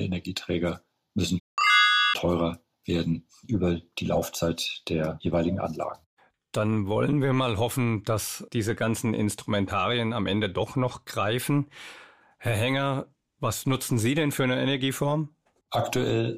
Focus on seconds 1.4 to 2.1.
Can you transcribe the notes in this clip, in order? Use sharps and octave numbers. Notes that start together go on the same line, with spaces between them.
D6 D#6 F#6 G#6 C7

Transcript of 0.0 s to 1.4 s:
Energieträger müssen